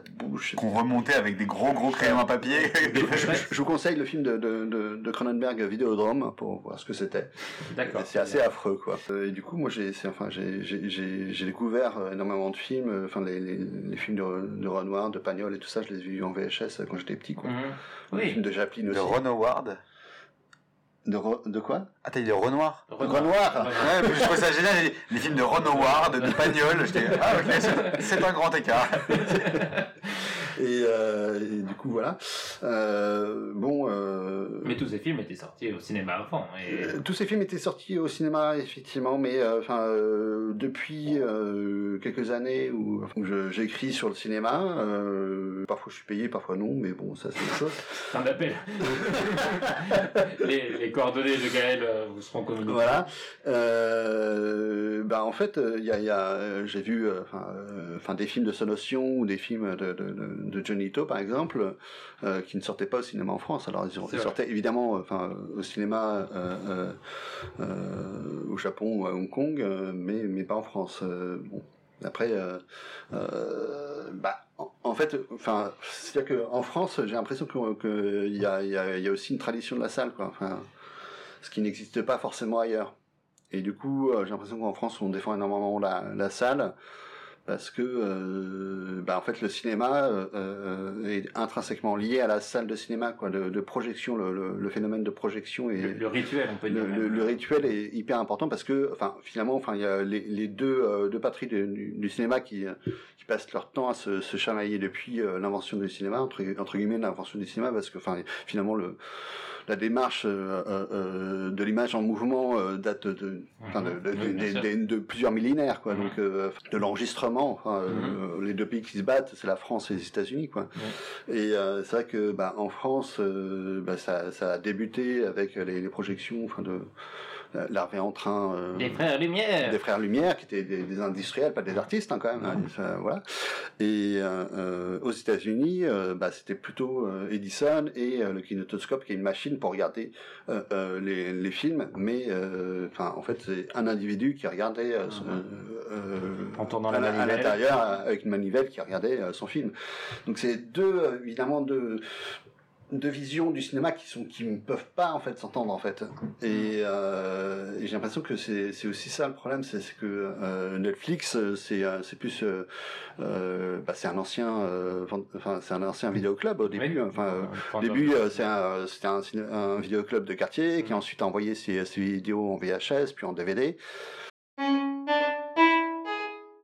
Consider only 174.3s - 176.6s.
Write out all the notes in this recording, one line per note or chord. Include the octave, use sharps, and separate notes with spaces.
C#4
D4
E4
G#4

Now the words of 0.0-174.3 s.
bouche. Qu'on remontait avec des gros gros crayons à papier. Je, je vous conseille le film de, de, de, de Cronenberg Vidéodrome pour voir ce que c'était. D'accord. C'est assez affreux, quoi. Euh, Et du coup, moi, j'ai, enfin, j'ai, j'ai, découvert euh, énormément de films, euh, enfin, les, les, les films de, de Renoir, de Pagnol et tout ça, je les ai vus en VHS euh, quand j'étais petit, quoi. Mhm. Les films Oui. de Chaplin De aussi. Ron Howard. De, Ro- de quoi? Ah, t'as dit de Renoir Renoir. Ouais, mais je trouve ça génial, les, les films de Ron Howard, de Pagnol, j'étais, ah ok, c'est un grand écart. et, euh, et, du coup voilà. Euh, bon. Euh, mais tous ces films étaient sortis au cinéma avant. Et... Euh, tous ces films étaient sortis au cinéma effectivement, mais euh, enfin depuis quelques années où, où j'écris sur le cinéma, parfois je suis payé, parfois non, mais bon ça c'est une chose. Un appel. les, les, coordonnées de Gaël vous seront communiquées. Voilà. bah en fait il y a, y a j'ai vu enfin des films de Sonotion ou des films de, de, de Johnny To par exemple qui ne sortaient pas au cinéma en France. Alors ils, sortaient évidemment enfin au cinéma euh, euh, au Japon ou à Hong Kong, mais mais pas en France. bon. Après, bah, en, fait, enfin, c'est-à-dire que en France, j'ai l'impression que il y a, y, a, y a aussi une tradition de la salle, quoi. Enfin, ce qui n'existe pas forcément ailleurs. Et du coup, j'ai l'impression qu'en France, on défend énormément la, la salle parce que euh, bah en fait le cinéma euh, euh, est intrinsèquement lié à la salle de cinéma quoi. De, de projection le, le, le, phénomène de projection et le, rituel on peut dire le, le, rituel est hyper important parce que enfin finalement enfin il y a les, les deux euh, deux patries du, du, cinéma qui qui passent leur temps à se, se chamailler depuis euh, l'invention du cinéma entre, entre guillemets l'invention du cinéma parce que enfin finalement le la démarche de l'image en mouvement date de, de, de, de, de, plusieurs millénaires quoi. Donc de l'enregistrement Enfin, euh, mhm. les deux pays qui se battent, c'est la France et les États-Unis, quoi. Et euh, c'est vrai que, bah, en France, euh, bah, ça, ça, a débuté avec les, les projections, enfin, de l'armée en train. des frères Lumière. Des frères Lumière, qui étaient des, des industriels, pas des artistes, hein, quand même. Hein, voilà. Et aux États-Unis, bah, c'était plutôt Edison et le kinetoscope, qui est une machine pour regarder les, les films, mais enfin, en fait, c'est un individu qui regardait mhm. en tournant la à l'intérieur avec une manivelle qui regardait euh, son film. Donc c'est deux euh, évidemment deux deux visions du cinéma qui sont qui ne peuvent pas en fait s'entendre en fait. Et, euh, j'ai l'impression que c'est c'est aussi ça le problème c'est que euh, Netflix c'est c'est plus euh, bah, c'est un ancien enfin c'est un ancien vidéoclub au début enfin au début c'est un c'était un, un vidéoclub de quartier qui a ensuite envoyé ses, ses vidéos en VHS puis en DVD